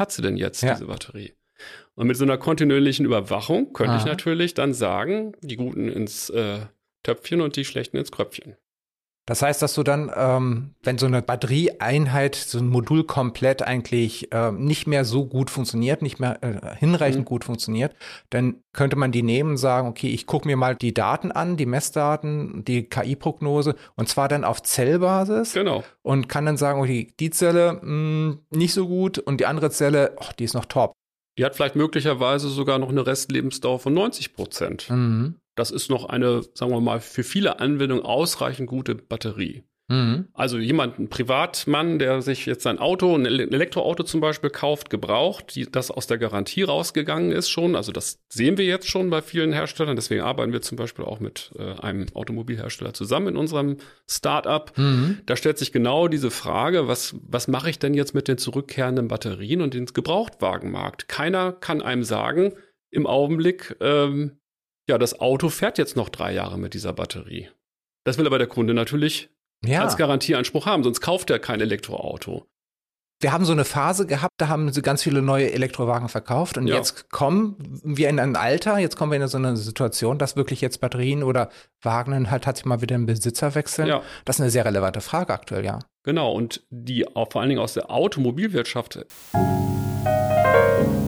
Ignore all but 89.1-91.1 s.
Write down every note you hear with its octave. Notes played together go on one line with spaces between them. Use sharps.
G#1 F#2 C#3 F#3 F5 G#5
D#5 F#5
D#5
F5
C5 D#5
A#4 C#5
D#2 C#3 G#3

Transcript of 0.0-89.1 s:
hat sie denn jetzt, ja. diese Batterie? Und mit so einer kontinuierlichen Überwachung könnte Aha. ich natürlich dann sagen, die Guten ins äh, Töpfchen und die Schlechten ins Kröpfchen. Das heißt, dass du dann, ähm, wenn so eine Batterieeinheit, so ein Modul komplett eigentlich äh, nicht mehr so gut funktioniert, nicht mehr äh, hinreichend mhm. gut funktioniert, dann könnte man die nehmen und sagen, okay, ich gucke mir mal die Daten an, die Messdaten, die KI-Prognose und zwar dann auf Zellbasis. Genau. Und kann dann sagen, okay, die Zelle mh, hm, nicht so gut und die andere Zelle, oh, die ist noch top. Die hat vielleicht möglicherweise sogar noch eine Restlebensdauer von 90 Prozent. Mhm. Das ist noch eine, sagen wir mal, für viele Anwendungen ausreichend gute Batterie. Mhm. Also jemand, ein Privatmann, der sich jetzt sein Auto, ein Elektroauto zum Beispiel kauft, gebraucht, die, das aus der Garantie rausgegangen ist schon. Also das sehen wir jetzt schon bei vielen Herstellern. Deswegen arbeiten wir zum Beispiel auch mit äh, einem Automobilhersteller zusammen in unserem Startup. Mhm. Da stellt sich genau diese Frage, was, was mache ich denn jetzt mit den zurückkehrenden Batterien und den Gebrauchtwagenmarkt? Keiner kann einem sagen, im Augenblick, ähm, ja, das Auto fährt jetzt noch drei Jahre mit dieser Batterie. Das will aber der Kunde natürlich ja. als Garantieanspruch haben, sonst kauft er kein Elektroauto. Wir haben so eine Phase gehabt, da haben sie ganz viele neue Elektrowagen verkauft und ja. jetzt kommen wir in ein Alter, jetzt kommen wir in so eine Situation, dass wirklich jetzt Batterien oder Wagen halt tatsächlich mal wieder einen Besitzer wechseln. Ja. Das ist eine sehr relevante Frage aktuell, ja. Genau, und die auch vor allen Dingen aus der Automobilwirtschaft